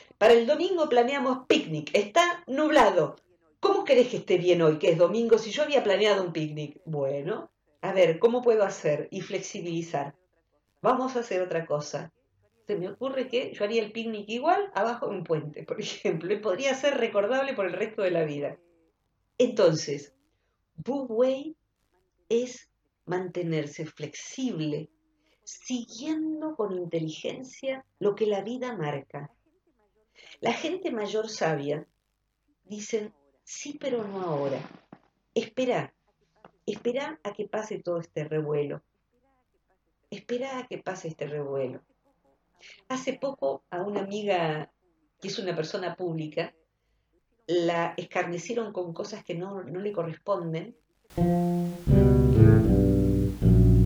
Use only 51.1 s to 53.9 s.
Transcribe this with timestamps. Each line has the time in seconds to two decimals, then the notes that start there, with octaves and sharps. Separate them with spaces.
51.18 F3
51.87 C#2 B2 G3
52.34 E1 C#2 A2 C#3
52.64 B1 G2
53.42 A#1 F#2